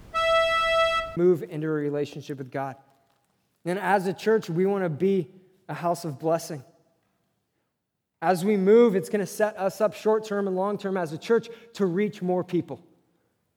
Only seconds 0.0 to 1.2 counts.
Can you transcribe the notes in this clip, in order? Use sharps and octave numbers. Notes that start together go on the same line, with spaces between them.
E5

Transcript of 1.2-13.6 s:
move into a relationship with God. And as a church, we want to be a house of blessing. As we move, it's going to set us up short term and long term as a church to reach more people.